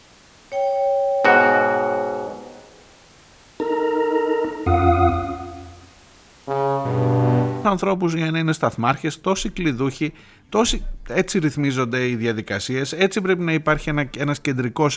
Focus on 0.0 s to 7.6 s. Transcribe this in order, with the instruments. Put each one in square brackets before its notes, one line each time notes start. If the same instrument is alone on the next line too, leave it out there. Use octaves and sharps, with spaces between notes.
[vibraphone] C#5 G5
[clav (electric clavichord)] G#2 B2 F#4
[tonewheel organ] D#4 A4 A#4 A#5
F2 C#4 F4 F5 F#5 D#6
[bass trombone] C#3
[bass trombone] G2 [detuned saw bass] B2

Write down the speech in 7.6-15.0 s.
ανθρώπους για να είναι σταθμάρχες, τόσοι κλειδούχοι, τόσοι... έτσι ρυθμίζονται οι διαδικασίες, έτσι πρέπει να υπάρχει ένα, ένας κεντρικός